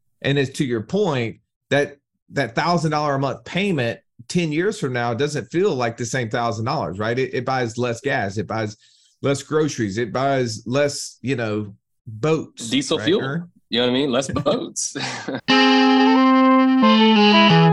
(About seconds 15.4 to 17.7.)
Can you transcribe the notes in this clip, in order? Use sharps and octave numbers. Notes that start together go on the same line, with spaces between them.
C4 G#4
G#4
A4
C5
A3 C5
A4
G#3 G#4
E4
E3 G#4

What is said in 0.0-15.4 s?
and as to your point that that thousand dollar a month payment 10 years from now it doesn't feel like the same thousand dollars right it, it buys less gas it buys less groceries it buys less you know boats Diesel right, fuel. You know what I mean? Less boats.